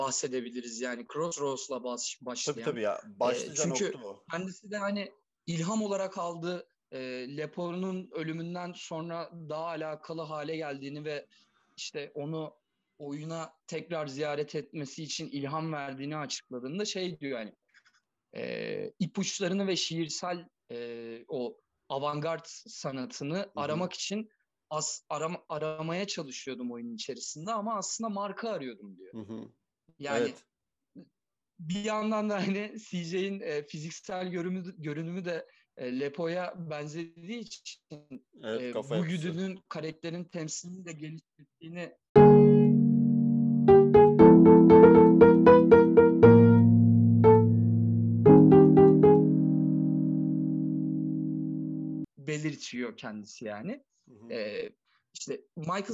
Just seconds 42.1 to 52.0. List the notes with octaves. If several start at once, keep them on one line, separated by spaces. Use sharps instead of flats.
D3 G3 A#3 G#4
G4
G#4
F3 G#3 B3 E4 A4
A4
A4
A#4
A4
A#4
B4
A#4
A#4
A2 F3 A#3 A#4
A4
D#3 G3 C4 D#4 G#4
G4
G4
G#4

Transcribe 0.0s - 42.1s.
bahsedebiliriz yani Crossroads'la baş, başlayan. Tabii tabii ya. Başlıca e, çünkü nokta o. kendisi de hani ilham olarak aldığı e, Lepo'nun ölümünden sonra daha alakalı hale geldiğini ve işte onu oyuna tekrar ziyaret etmesi için ilham verdiğini açıkladığında şey diyor yani e, ipuçlarını ve şiirsel e, o avantgard sanatını Hı-hı. aramak için as, arama, aramaya çalışıyordum oyunun içerisinde ama aslında marka arıyordum diyor. Hı-hı. Yani evet. bir yandan da hani CJ'in e, fiziksel görünümü, görünümü de e, Lepo'ya benzediği için evet, e, bu güdünün karakterin temsilini de geliştirdiğini